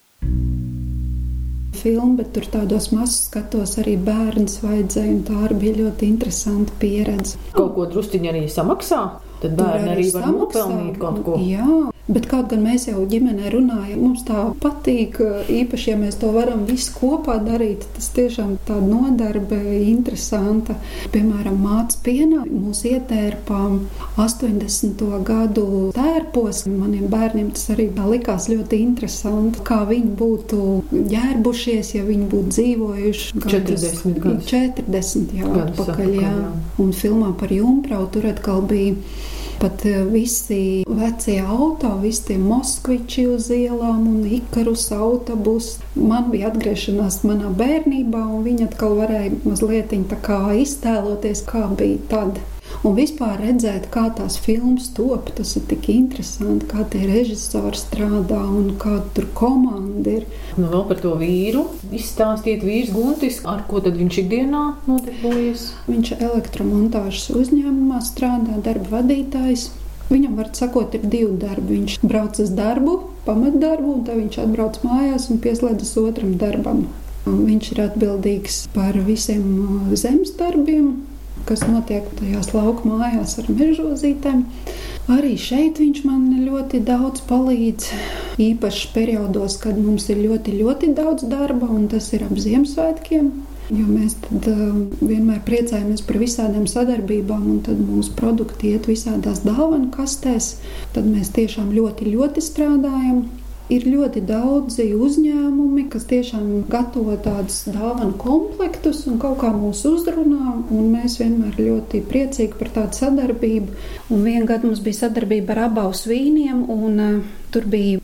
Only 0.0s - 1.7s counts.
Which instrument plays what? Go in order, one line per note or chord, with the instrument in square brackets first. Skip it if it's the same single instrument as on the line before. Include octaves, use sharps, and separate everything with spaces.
[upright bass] B1 A2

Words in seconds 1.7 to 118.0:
filma, bet tur tādos mazos skatos arī bērns vajadzēja. Tā bija ļoti interesanta pieredze. Kaut ko drusciņi arī samaksā? Tad bērni arī, arī var nopelnīt kaut ko. Jā, Bet kaut gan mēs jau ģimenē runājam, mums tā patīk, īpaši, ja mēs to varam visu kopā darīt, tas tiešām tāda nodarbe interesanta. Piemēram, māca pienā mūs ietērpām 80. gadu tērpos. Maniem bērniem tas arī likās ļoti interesanti, kā viņi būtu ģērbušies, ja viņi būtu dzīvojuši 40 gadus. 40 jau atpakaļ, jā. Un filmā par Jumprau tur atkal bija pat visi vecie auto visi tie Moskviči uz ielām un Ikarus autobus. Man bija atgriešanās manā bērnībā, un viņi atkal varēja mazliet iztēloties, kā bija tad. Un vispār redzēt, kā tās filmas top, tas ir tik interesanti, kā tie režisori strādā un kāda tur komanda ir. Nu, vēl par to vīru izstāstiet, vīrs Guntis, ar ko tad viņš ikdienā nodarbojas? Viņš elektromontāžas uzņēmumā strādā, darba vadītājs. Viņam, var sakot, ir divi darbi. Viņš brauc uz darbu, pamatdarbu, un tad viņš atbrauc mājās un pieslēdzas otram darbam. Viņš ir atbildīgs par visiem uh, zemes darbiem, kas notiek tajās lauku mājās ar mežozītēm. Arī šeit viņš man ļoti daudz palīdz. Īpaši periodos, kad mums ir ļoti, ļoti daudz darba, un tas ir ap Ziemassvētkiem. Jo mēs tad, uh, vienmēr priecājamies par visādām sadarbībām, un tad mūsu produkti iet visādās dāvanu kastēs. Tad mēs tiešām ļoti, ļoti strādājam. Ir ļoti daudzi uzņēmumi, kas tiešām gatavo tādus dāvanu komplektus un kaut kā mūs uzrunā. Mēs vienmēr ļoti priecīgi par tādu sadarbību. Un vienā gadā mums bija sadarbība ar abām vīniem. Un, uh, Tur bija